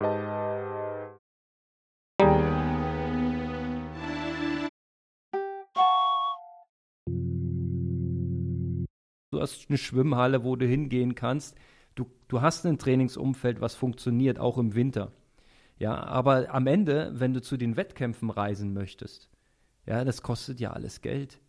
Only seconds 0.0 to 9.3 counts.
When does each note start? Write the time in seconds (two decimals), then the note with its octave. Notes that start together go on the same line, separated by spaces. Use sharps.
0.01 G#2 G4 B4 D#5 A5
2.20 D#2 G3 B3 G#4 G5 A#5
3.91 D4 E4 A5
5.33 G4
5.76 F5 F#5 A5 C#6
7.07 F#2 C3 F3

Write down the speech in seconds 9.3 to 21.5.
Du hast eine Schwimmhalle, wo du hingehen kannst. Du, du hast ein Trainingsumfeld, was funktioniert, auch im Winter. Ja, aber am Ende, wenn du zu den Wettkämpfen reisen möchtest, ja, das kostet ja alles Geld.